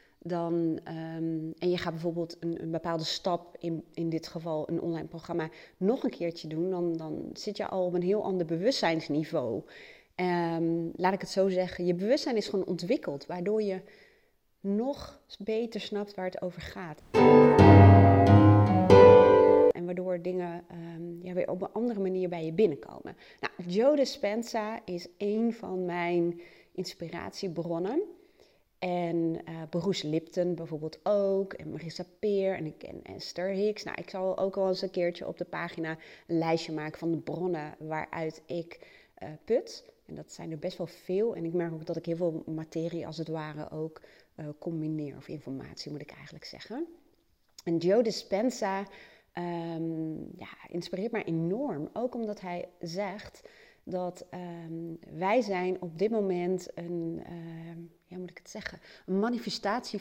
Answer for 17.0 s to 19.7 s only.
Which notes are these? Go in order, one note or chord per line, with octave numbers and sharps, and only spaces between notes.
D3 B3 D#4 G4 A4 C5
G2 A#2 C#3 G#3 D#4 G4
G#2
F#3
D4 G4 A4 B4 C5 D5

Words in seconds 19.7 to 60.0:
En waardoor dingen um, ja, weer op een andere manier bij je binnenkomen. Nou, Joe Dispenza is een van mijn inspiratiebronnen. En uh, Bruce Lipton bijvoorbeeld ook. En Marissa Peer. En ik ken Esther Hicks. Nou, ik zal ook wel eens een keertje op de pagina een lijstje maken van de bronnen waaruit ik uh, put. En dat zijn er best wel veel. En ik merk ook dat ik heel veel materie als het ware ook uh, combineer. Of informatie moet ik eigenlijk zeggen. En Joe Dispenza um, ja, inspireert mij enorm. Ook omdat hij zegt dat um, wij zijn op dit moment een, uh, ja, moet ik het zeggen, een manifestatie